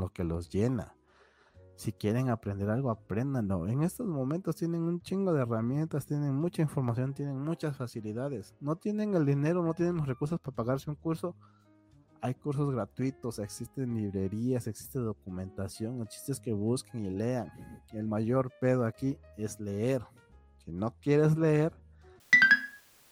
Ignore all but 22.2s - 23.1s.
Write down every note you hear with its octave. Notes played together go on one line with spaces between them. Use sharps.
B6
G6
G#6